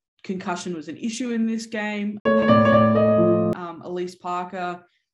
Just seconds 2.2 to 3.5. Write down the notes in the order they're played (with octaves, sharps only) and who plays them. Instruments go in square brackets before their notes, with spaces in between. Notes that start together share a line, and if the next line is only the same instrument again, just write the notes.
[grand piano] A3 [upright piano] C#5
[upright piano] C#5
[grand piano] A2 [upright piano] D5
[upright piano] C#5
[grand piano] A2 [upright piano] D5
[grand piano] A3 [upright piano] D#5
[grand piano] F3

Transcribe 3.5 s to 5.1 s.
Um, Alyce Parker